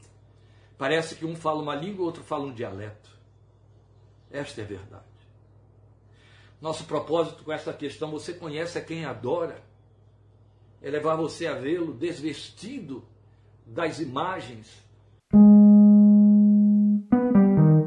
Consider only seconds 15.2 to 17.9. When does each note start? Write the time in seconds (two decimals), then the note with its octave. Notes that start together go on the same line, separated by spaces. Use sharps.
15.33 G#3
17.12 B3
17.35 G3
17.57 D#3